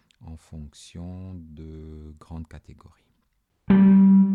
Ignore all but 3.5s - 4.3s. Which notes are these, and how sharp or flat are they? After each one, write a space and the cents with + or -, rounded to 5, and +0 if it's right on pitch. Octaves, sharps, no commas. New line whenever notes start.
G3 -20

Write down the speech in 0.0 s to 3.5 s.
en fonction de grandes catégories.